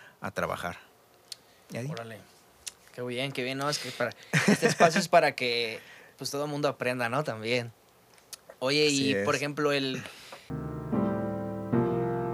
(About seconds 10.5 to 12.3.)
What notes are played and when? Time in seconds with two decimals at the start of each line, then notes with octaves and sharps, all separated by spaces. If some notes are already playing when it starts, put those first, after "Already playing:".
Already playing: D2 C3 D#3
10.92 A2 G3 C4 G4
11.72 C2 C3 F3 A#3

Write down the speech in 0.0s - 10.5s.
a trabajar. Órale. Qué bien, qué bien, ¿no? Es que para, este espacio es para que pues todo el mundo aprenda, ¿no? También. Oye, y por ejemplo, el